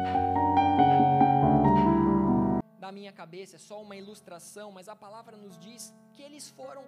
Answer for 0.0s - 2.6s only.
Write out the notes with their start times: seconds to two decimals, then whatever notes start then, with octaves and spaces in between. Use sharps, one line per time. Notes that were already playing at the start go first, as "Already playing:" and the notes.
Already playing: F#2 F#5
0.14 F#2 G5
0.36 D4 A#5
0.57 D4 G5
0.78 C#3 F#5
0.99 C#3
1.20 C#3 G5
1.42 D2
1.64 G3 A#5
1.85 E4
2.07 G3
2.28 B2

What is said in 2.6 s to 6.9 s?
da minha cabeça, é só uma ilustração, mas a palavra nos diz que eles foram